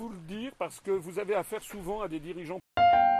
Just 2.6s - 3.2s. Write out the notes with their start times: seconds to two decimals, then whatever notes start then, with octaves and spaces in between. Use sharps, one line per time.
2.77 F5
2.93 G5